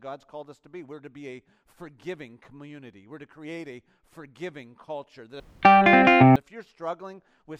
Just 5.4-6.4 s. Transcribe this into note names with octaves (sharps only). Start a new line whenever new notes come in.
G3 G4
F4
C4
F4
C3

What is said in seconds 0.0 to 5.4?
God's called us to be. We're to be a forgiving community. We're to create a forgiving culture. That